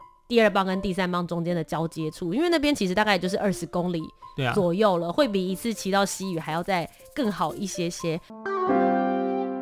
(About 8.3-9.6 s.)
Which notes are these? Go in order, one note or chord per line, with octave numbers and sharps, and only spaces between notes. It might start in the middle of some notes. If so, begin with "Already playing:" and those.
Already playing: A3
G4
F#4
G3 C4 F4 G4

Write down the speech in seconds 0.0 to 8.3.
第二棒跟第三棒中间的交接处，因为那边其实大概也就是二十公里左右了，会比一次骑到西屿还要再更好一些些。